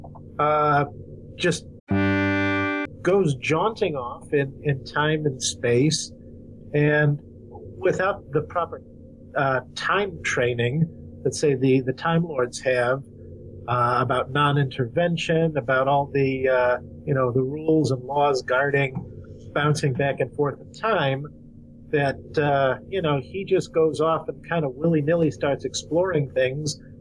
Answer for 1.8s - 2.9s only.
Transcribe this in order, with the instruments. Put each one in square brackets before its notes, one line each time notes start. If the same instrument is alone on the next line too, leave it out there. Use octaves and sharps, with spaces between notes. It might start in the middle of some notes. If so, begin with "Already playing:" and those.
[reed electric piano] G2 [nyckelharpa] D4 G4